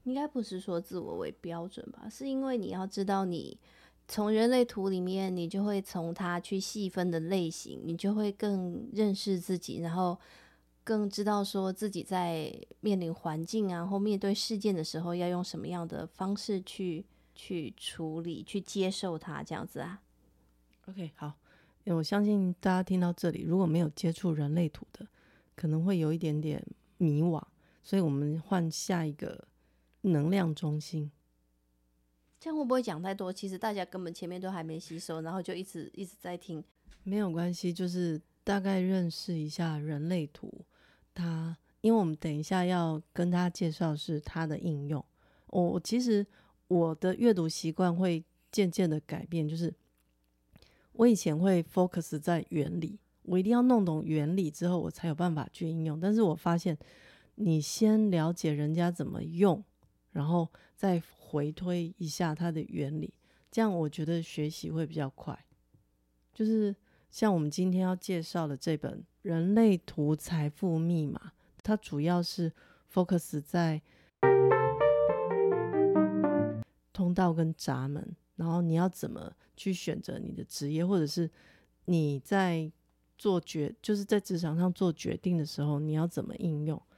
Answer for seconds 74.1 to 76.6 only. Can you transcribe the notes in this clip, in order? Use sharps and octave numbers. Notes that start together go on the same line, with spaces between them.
C3 G4 A#4
A4 C5
D2
A#4 D5
F3 A4 C5
G4 A#4
A#2 F4 A4
D#4 G4
G3 D#4
D4 F4
A2